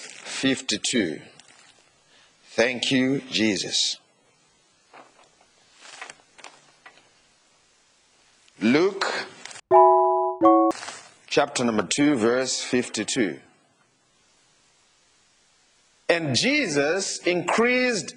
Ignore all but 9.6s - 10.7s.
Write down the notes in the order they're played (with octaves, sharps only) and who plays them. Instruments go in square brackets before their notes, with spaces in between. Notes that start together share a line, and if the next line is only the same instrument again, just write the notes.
[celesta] F#4 E5 G#5 B5
E4 C#5 F#5 C#6